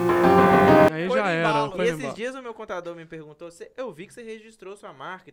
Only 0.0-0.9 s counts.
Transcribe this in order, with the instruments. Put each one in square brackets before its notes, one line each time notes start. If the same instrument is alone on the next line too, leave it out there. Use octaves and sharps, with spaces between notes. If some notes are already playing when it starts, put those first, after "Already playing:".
Already playing: [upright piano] A#2 F3 F#4
A#1
F#2 G4
G1
G1
C#3 D#4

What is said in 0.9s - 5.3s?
Aí foi já era. Foi E esses embalo. dias o meu contador me perguntou, "Cê- eu vi que você registrou sua marca e